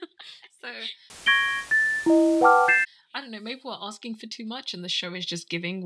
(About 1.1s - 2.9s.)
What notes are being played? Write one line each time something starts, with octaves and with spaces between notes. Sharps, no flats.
C#6 G#6 A#6 D7 G7
A6
E4 D#5
B4 F#5 G5 A5 D6 F6
G6 A6 C7 E7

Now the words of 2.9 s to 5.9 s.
I don't know, maybe we're asking for too much and the show is just giving